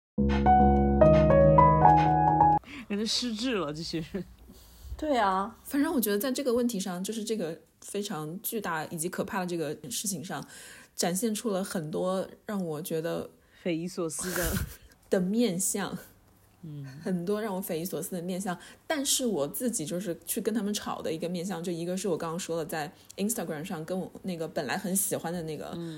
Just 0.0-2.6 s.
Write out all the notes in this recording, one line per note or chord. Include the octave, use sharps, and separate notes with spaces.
C#2
F#5
C#2
D#3 D#5
C#5
D#3
B5
F#5
D#4 G#5
F#5
D#4 G#5
G#5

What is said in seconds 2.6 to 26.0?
感觉失智了这些人。对啊，反正我觉得在这个问题上，就是这个非常巨大以及可怕的这个事情上，展现出了很多让我觉得匪夷所思的，的面相。嗯，很多让我匪夷所思的面相，但是我自己就是去跟他们吵的一个面相，就一个是我刚刚说的，在 Instagram 上跟我那个本来很喜欢的那个、